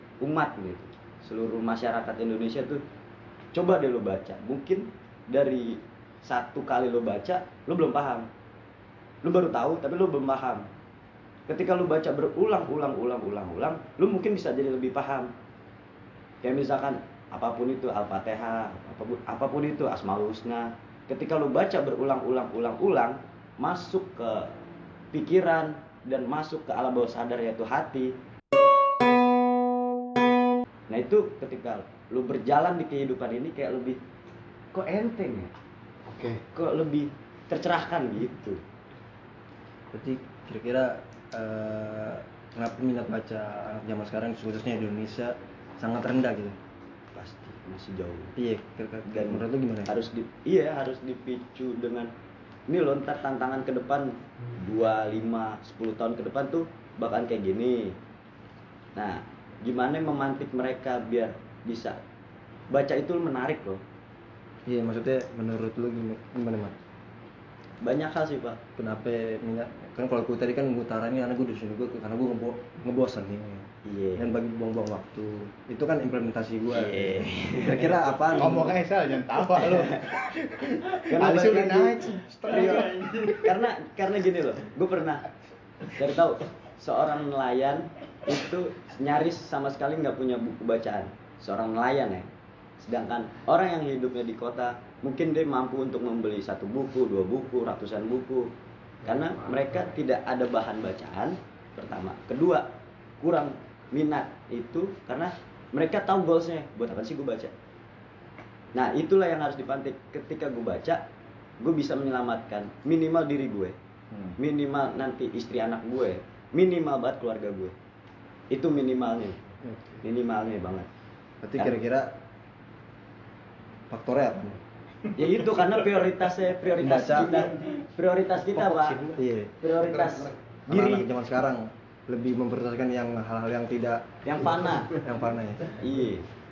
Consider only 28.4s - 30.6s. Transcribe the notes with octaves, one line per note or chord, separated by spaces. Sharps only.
C#5
B3
B3